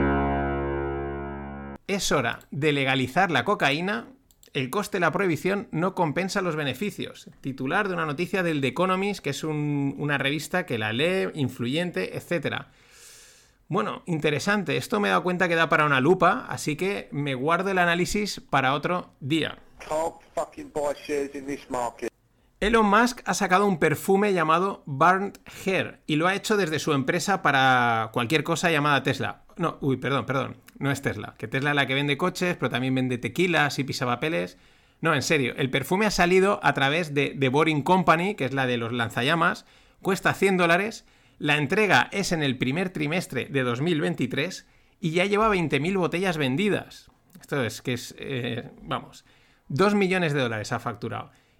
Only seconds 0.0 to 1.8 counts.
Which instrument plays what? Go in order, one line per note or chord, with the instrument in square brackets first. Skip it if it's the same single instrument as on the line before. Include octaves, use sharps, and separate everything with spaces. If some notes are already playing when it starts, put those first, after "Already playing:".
Already playing: [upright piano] C#2 C#3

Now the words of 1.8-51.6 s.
Es hora de legalizar la cocaína. El coste de la prohibición no compensa los beneficios. Titular de una noticia del The Economist, que es una revista que la lee, influyente, etc. Bueno, interesante. Esto me he dado cuenta que da para una lupa, así que me guardo el análisis para otro día. Elon Musk ha sacado un perfume llamado Burnt Hair y lo ha hecho desde su empresa para cualquier cosa llamada Tesla. No, uy, perdón, perdón, no es Tesla, que Tesla es la que vende coches, pero también vende tequilas y pisapapeles. No, en serio, el perfume ha salido a través de The Boring Company, que es la de los lanzallamas, cuesta 100 dólares, la entrega es en el primer trimestre de 2023 y ya lleva 20.000 botellas vendidas. Esto es que es, eh, vamos, 2 millones de dólares ha facturado.